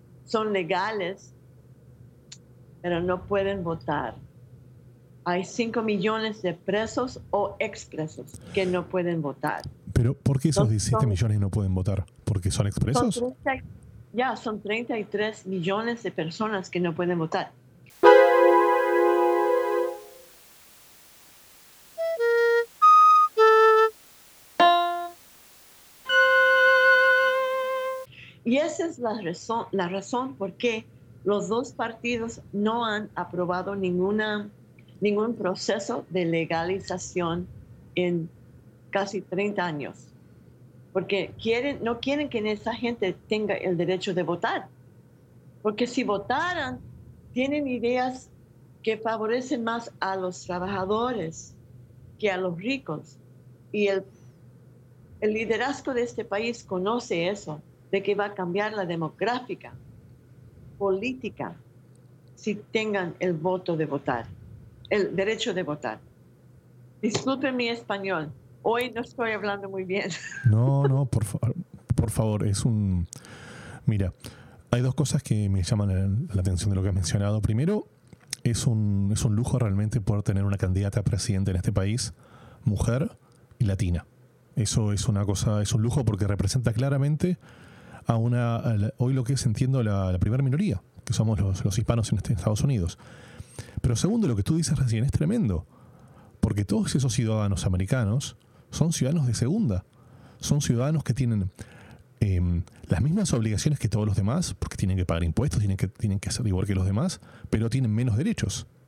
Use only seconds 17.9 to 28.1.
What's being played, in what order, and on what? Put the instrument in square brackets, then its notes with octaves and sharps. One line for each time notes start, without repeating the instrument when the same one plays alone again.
[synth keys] F4 G#4 B4 C5 G#5 B5
[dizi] E5
A#4
D#6
A4
[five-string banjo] F4
[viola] C5 [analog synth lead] F#6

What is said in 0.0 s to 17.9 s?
son legales, pero no pueden votar. hay 5 millones de presos o expresos que no pueden votar. Pero ¿por qué esos 17 millones no pueden votar? ¿Porque son expresos? ya, son 33 millones de personas que no pueden votar.